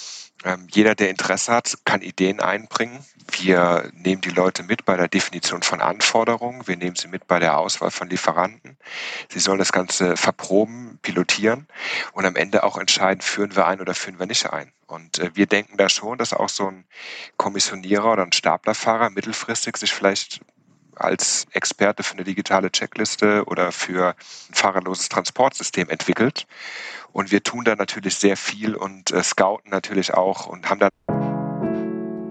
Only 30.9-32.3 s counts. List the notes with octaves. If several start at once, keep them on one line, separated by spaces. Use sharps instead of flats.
C#3 E3 G#3
F#3 A3 E4